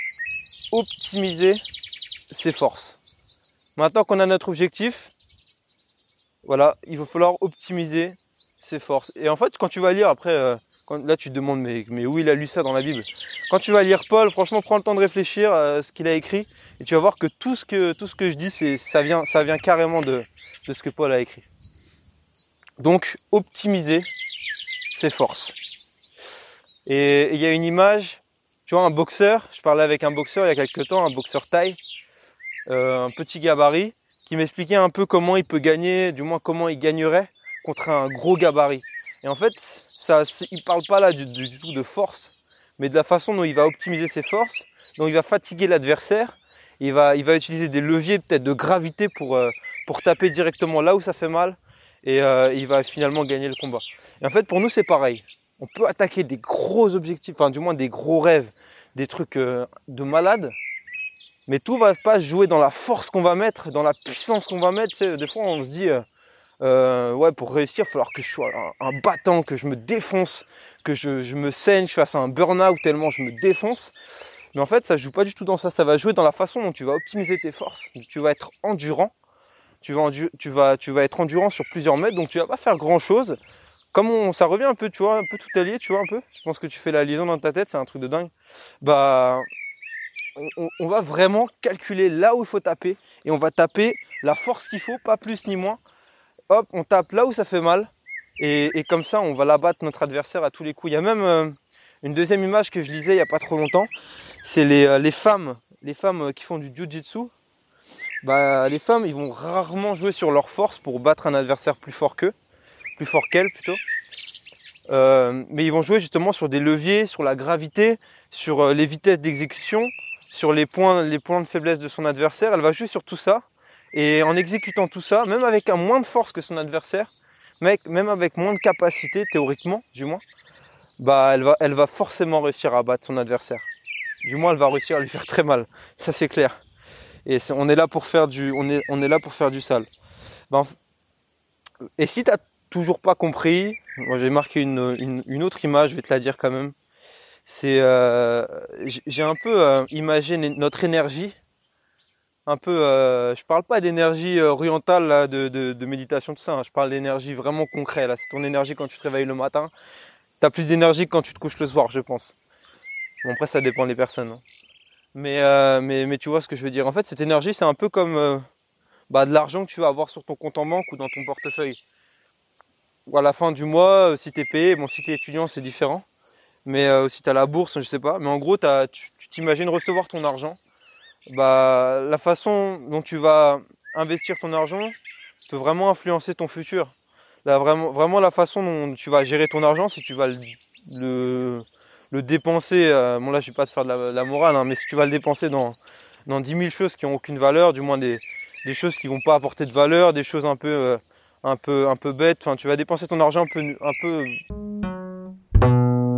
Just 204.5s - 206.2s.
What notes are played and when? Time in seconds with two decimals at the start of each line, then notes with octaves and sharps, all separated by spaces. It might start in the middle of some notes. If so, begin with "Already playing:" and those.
Already playing: G#3
204.83 F#3
205.55 G#2
205.62 B2